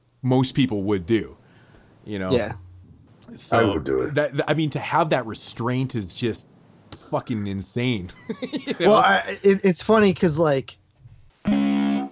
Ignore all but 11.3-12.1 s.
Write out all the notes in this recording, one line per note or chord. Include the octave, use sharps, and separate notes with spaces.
G#3 C#4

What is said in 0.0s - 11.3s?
most people would do, you know. Yeah. So I would do it. That, that- I mean, to have that restraint is just fucking insane. You know? Well, I, it, it's funny because like,